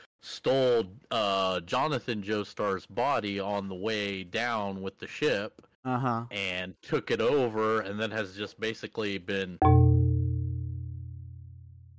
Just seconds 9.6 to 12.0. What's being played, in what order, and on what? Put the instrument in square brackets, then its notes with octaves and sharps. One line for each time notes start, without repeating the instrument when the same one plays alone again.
[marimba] F2 B2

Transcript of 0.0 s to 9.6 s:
stole uh, Jonathan Joestar's body on the way down with the ship Uh huh. and took it over, and then has just basically been